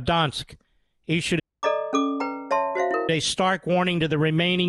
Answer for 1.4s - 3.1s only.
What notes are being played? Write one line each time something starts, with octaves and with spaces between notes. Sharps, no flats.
A4 D5 D#5 A#5 D6
C#4 A4 D6
B4 G5 A#5
C#5 E5 A5 C6
F#4 C5 E5 F5
E4 A#4